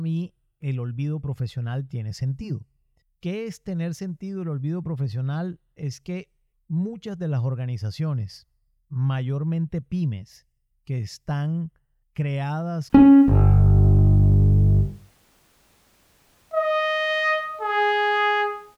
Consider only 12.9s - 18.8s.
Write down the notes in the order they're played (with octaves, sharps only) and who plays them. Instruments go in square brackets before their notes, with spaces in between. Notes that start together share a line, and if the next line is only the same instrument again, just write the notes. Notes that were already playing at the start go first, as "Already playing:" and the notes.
[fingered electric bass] C#4
G1
[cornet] D#5
G#4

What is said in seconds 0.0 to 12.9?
mí el olvido profesional tiene sentido. ¿Qué es tener sentido el olvido profesional? Es que muchas de las organizaciones mayormente pymes que están creadas,